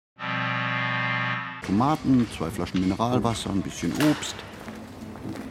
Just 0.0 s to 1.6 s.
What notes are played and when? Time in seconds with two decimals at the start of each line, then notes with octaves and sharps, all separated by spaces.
0.18 B2 F3 G3 C4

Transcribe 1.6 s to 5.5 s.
Tomaten, zwei Flaschen Mineralwasser, ein bisschen Obst.